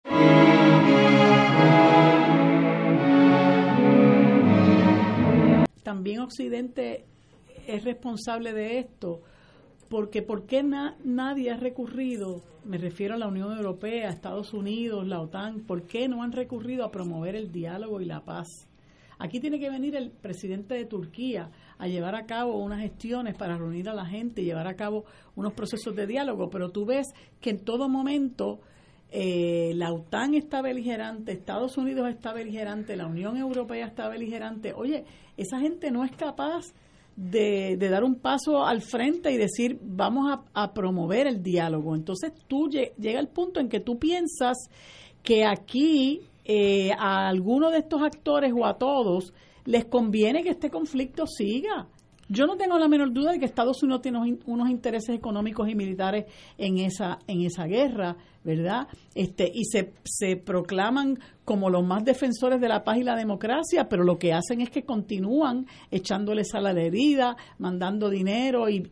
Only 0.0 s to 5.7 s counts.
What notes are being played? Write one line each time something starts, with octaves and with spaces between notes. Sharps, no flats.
D#3 G#3 C#4 E4
C#3 G#3 C#4 G#4
D#3 F#3 B3 E4 G#4
E3 A3 C#4
C#3 F#3 C#4 F#4 A4
C#3 G#3 B3
G#2 F#3 A3 D#4
E2 D#3 A3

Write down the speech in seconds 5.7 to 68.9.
también Occidente es responsable de esto, porque ¿por qué nadie ha recurrido, me refiero a la Unión Europea, Estados Unidos, la OTAN, ¿por qué no han recurrido a promover el diálogo y la paz? Aquí tiene que venir el presidente de Turquía a llevar a cabo unas gestiones para reunir a la gente y llevar a cabo unos procesos de diálogo, pero tú ves que en todo momento eh, la OTAN está beligerante, Estados Unidos está beligerante, la Unión Europea está beligerante. Oye, esa gente no es capaz de, dar un paso al frente y decir vamos a, promover el diálogo. Entonces tú llega el punto en que tú piensas que aquí eh, a alguno de estos actores o a todos les conviene que este conflicto siga. Yo no tengo la menor duda de que Estados Unidos tiene unos intereses económicos y militares en esa en esa guerra, ¿verdad? Este y se, se proclaman como los más defensores de la paz y la democracia, pero lo que hacen es que continúan echándole sal a la herida, mandando dinero y,